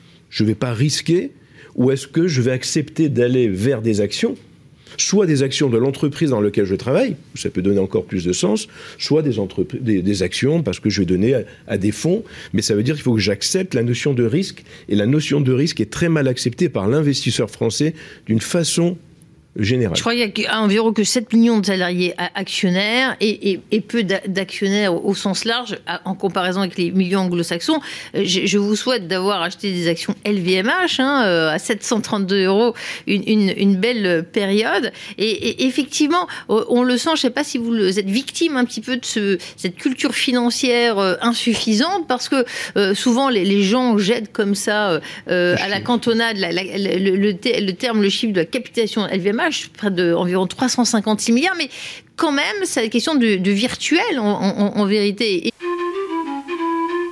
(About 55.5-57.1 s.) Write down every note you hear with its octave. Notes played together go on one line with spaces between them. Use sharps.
F4
F4
G4
E4
C#4
F4
E4
F4